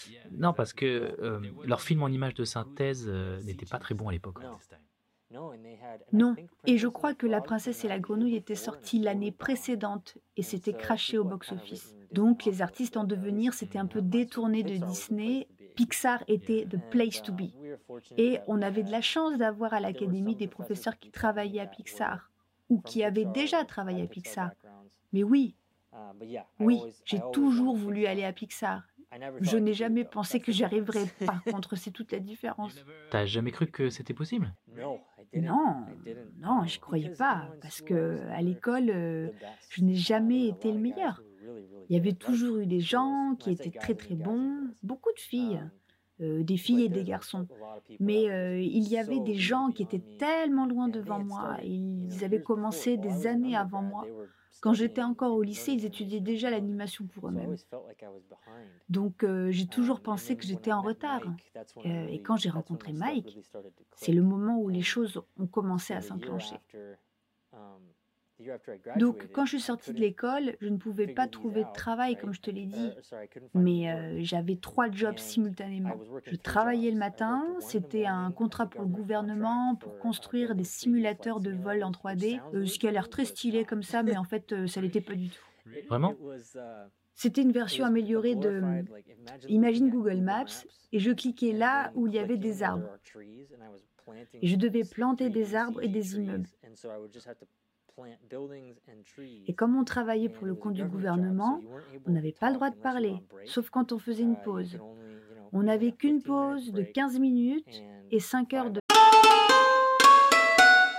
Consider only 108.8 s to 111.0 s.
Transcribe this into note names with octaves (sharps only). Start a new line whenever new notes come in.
G#4
A4
A4
A4
G#4
C5
C5
C#5
E5
F#5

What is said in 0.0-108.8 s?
Non, parce que leur film en image de synthèse euh, n'était pas très bon à l'époque. Non, et je crois que La princesse et la grenouille était sortie l'année précédente et s'était craché au box-office. Donc les artistes en devenir s'étaient un peu détournés de Disney. Pixar était the place to be. Et on avait de la chance d'avoir à l'académie des professeurs qui travaillaient à Pixar ou qui avaient déjà travaillé à Pixar. Mais oui, oui, j'ai toujours voulu aller à Pixar. Je n'ai jamais pensé que j'y arriverais. Par contre, c'est toute la différence. T'as jamais cru que c'était possible? Non, non, j'y croyais pas. Parce que à l'école, euh, je n'ai jamais été le meilleur. Il y avait toujours eu des gens qui étaient très très bons, beaucoup de filles. Euh, des filles et des garçons. Mais euh, il y avait des gens qui étaient tellement loin devant moi. Ils avaient commencé des années avant moi. Quand j'étais encore au lycée, ils étudiaient déjà l'animation pour eux-mêmes. Donc euh, j'ai toujours pensé que j'étais en retard. Et quand j'ai rencontré Mike, c'est le moment où les choses ont commencé à s'enclencher. Donc, quand je suis sortie de l'école, je ne pouvais pas trouver de travail, comme je te l'ai dit, mais euh, j'avais trois jobs simultanément. Je travaillais le matin, c'était un contrat pour le gouvernement pour construire des simulateurs de vol en 3D, euh, ce qui a l'air très stylé comme ça, mais en fait, euh, ça l'était pas du tout. Vraiment? c'était une version améliorée de Imagine Google Maps et je cliquais là où il y avait des arbres. Et je devais planter des arbres et des immeubles. Et comme on travaillait pour le compte du gouvernement, on n'avait pas le droit de parler, sauf quand on faisait une uh, pause. On n'avait qu'une pause de 15 minutes et 5 heures de...